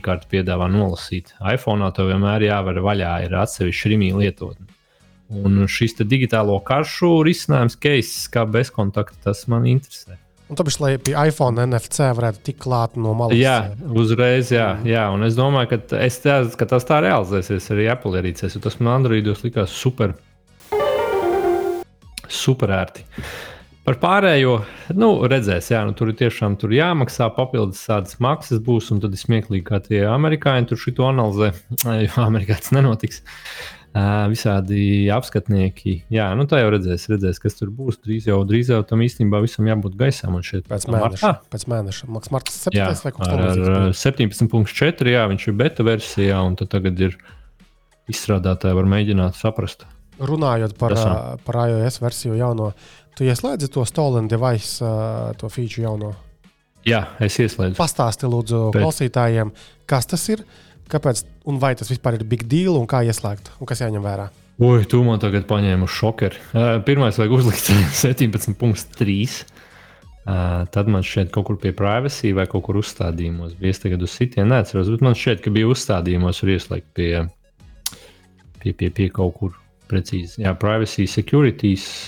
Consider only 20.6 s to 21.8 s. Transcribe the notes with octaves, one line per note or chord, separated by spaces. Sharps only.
G#4
D5
C5
A#4
G4
F4
G4
F4